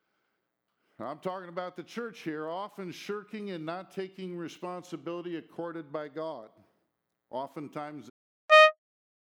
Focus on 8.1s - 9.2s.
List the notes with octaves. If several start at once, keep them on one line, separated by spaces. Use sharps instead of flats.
D#5